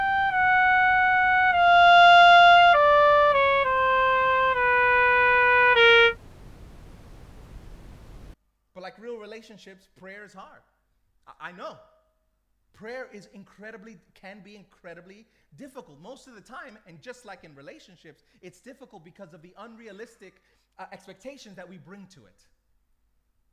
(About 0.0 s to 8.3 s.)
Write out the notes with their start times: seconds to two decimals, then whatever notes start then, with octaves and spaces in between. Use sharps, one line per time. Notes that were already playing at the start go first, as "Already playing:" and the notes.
Already playing: G5
0.32 F#5
1.53 F5
2.74 D5
3.34 C#5
3.65 C5
4.55 B4
5.75 A#4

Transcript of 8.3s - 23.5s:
But like real relationships, prayer is hard. I, I know. Prayer is incredibly, can be incredibly difficult most of the time. And just like in relationships, it's difficult because of the unrealistic uh, expectations that we bring to it.